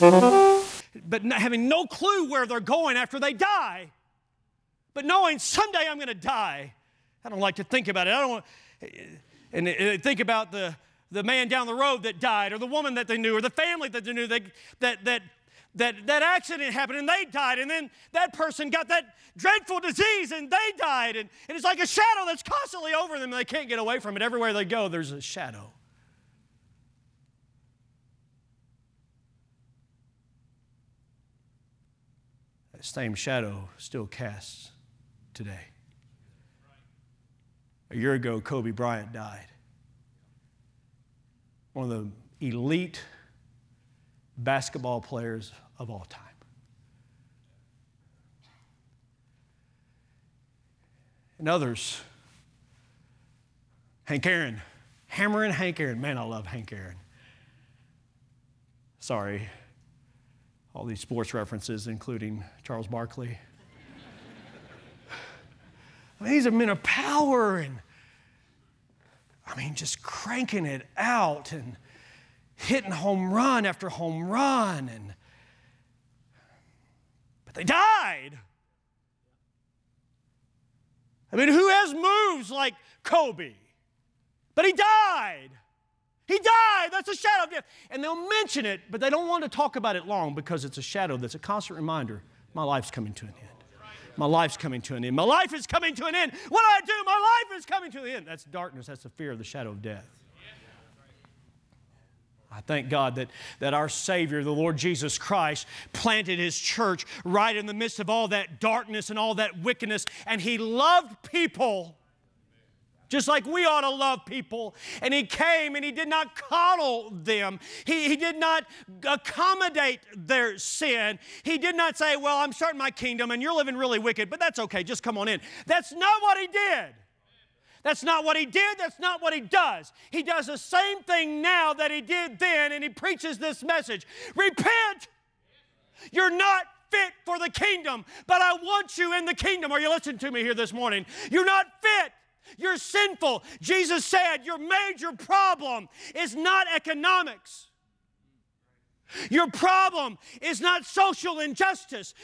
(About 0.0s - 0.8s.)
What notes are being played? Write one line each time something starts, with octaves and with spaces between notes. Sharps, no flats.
F3
F#3
B3
G4